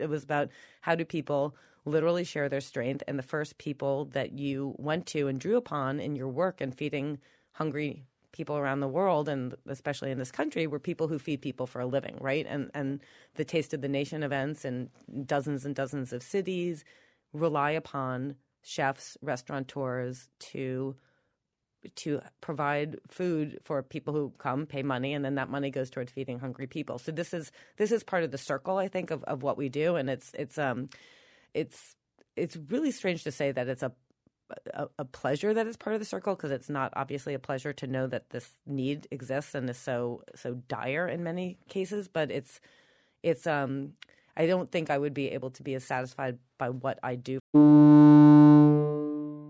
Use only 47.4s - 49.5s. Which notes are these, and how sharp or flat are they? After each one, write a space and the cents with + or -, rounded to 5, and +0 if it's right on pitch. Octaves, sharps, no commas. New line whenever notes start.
D3 +25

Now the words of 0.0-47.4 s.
It was about how do people literally share their strength. And the first people that you went to and drew upon in your work and feeding hungry people around the world and especially in this country were people who feed people for a living, right? And and the Taste of the Nation events in dozens and dozens of cities rely upon chefs, restaurateurs to to provide food for people who come, pay money, and then that money goes towards feeding hungry people. So this is this is part of the circle, I think, of, of what we do, and it's it's um it's it's really strange to say that it's a a, a pleasure that it's part of the circle because it's not obviously a pleasure to know that this need exists and is so so dire in many cases, but it's it's um I don't think I would be able to be as satisfied by what I do